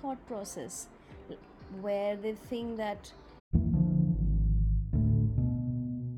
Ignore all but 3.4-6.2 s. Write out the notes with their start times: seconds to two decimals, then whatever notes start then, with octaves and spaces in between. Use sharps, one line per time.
3.53 B1 F2 E3 A#3
3.73 D3 E3 F3
4.13 G#1
4.93 D2 A2
5.38 B2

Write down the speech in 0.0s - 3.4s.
thought process where they think that,